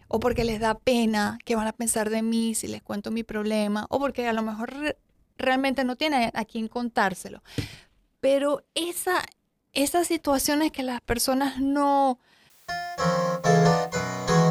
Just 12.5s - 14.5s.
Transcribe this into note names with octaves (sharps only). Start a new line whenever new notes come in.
F4
D#3 F3 C4 C#4
C#2 G#2 E3 G#3 A4 F5
B3 D4 D#4 F4
F#2 B2 B4 C6
D#3 E3 G#3 F#4 G#4 B4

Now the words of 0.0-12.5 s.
o porque les da pena que van a pensar de mí si les cuento mi problema o porque a lo mejor realmente no tienen a quien contárselo. Pero esa, esas situaciones que las personas no,